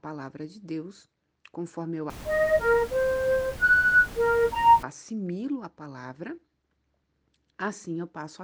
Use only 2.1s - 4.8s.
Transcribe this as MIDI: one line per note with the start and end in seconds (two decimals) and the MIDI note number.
2.27 2.58 75
2.59 2.81 70
2.91 3.49 72
3.59 3.99 90
4.16 4.44 70
4.52 4.72 82